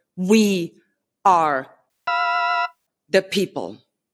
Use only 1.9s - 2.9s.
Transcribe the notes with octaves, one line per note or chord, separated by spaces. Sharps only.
F5 B5 E6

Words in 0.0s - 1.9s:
we are